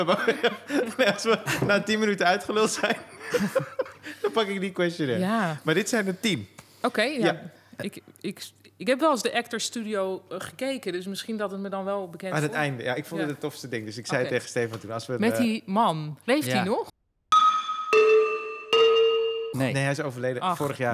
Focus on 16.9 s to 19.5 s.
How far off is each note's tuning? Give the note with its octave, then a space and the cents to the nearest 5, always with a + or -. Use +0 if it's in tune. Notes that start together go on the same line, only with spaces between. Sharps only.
D#6 +30
A4 -20
A4 +45